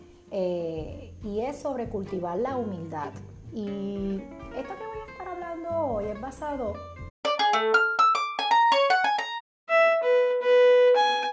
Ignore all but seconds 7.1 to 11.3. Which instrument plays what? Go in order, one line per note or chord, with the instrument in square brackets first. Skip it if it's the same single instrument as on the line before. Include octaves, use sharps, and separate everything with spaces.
[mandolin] D5
G#4
A3
F6
E6
D6
G#5
A#5
C#5
F#5
G#5
A#5
[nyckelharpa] E5
B4
B4
G#5